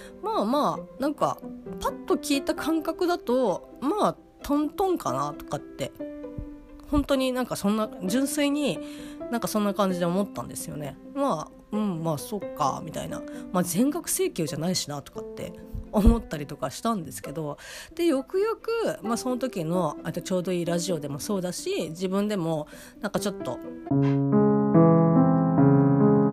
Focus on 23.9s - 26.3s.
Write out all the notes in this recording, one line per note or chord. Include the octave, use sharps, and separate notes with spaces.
C#3
G#3
E3
C4
C#3
G#3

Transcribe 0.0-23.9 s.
まあまあなんかパッと聞いた感覚だとまあトントンかなとかって本当になんかそんな純粋になんかそんな感じで思ったんですよね。まあうんまあそっかみたいな、まあ、全額請求じゃないしなとかって思ったりとかしたんですけどでよくよく、まあ、その時のあとちょうどいいラジオでもそうだし自分でもなんかちょっと